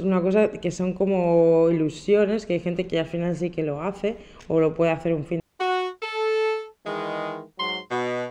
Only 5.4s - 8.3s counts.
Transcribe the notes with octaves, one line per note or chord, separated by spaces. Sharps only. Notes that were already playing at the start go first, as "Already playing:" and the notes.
F#4
A4
D#3 E3 G#3
G#2 F#3 C6
B2